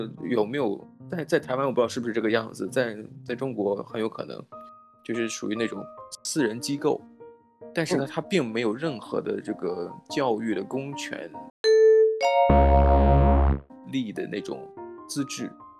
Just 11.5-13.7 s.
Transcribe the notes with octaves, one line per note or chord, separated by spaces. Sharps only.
A4
C#5 F5 A#5
C#2